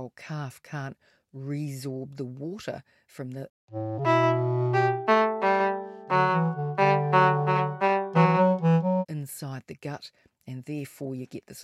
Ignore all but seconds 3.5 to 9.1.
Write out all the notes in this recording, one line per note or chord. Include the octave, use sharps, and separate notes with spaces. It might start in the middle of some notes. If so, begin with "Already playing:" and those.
A2
C#3
B2 E4
G4
A3
G3
D3 F#3
E3
D3
D3 G3
F#3
F#3
G3
E3 F#3
E3
F#3
E3
F#3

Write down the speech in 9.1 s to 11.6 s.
inside the gut and therefore you get this